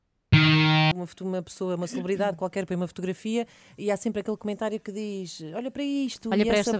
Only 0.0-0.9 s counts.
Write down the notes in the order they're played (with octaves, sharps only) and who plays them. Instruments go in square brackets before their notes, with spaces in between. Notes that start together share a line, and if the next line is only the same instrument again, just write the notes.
[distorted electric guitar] D#3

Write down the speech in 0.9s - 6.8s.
Basta uma, uma pessoa, uma celebridade qualquer, põe uma fotografia e há sempre aquele comentário que diz: Olha para isto, Olha e para essa esta